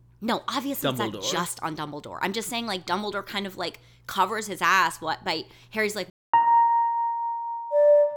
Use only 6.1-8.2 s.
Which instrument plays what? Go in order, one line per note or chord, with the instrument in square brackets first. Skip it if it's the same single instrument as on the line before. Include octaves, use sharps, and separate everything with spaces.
[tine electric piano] A#5
[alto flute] D5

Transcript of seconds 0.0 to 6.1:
No, obviously it's not just on Dumbledore. I'm just saying like Dumbledore kind of like covers his ass what by Harry's like,